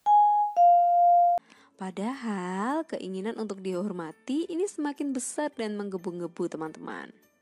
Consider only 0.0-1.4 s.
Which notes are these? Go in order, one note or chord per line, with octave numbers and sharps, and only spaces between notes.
G#5
F5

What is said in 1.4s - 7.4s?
Padahal keinginan untuk dihormati ini semakin besar dan menggebu-gebu teman-teman.